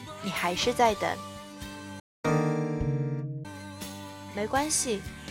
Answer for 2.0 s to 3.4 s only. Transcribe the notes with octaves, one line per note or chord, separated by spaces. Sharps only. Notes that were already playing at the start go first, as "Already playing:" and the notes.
D3 D#3 A#3
C#3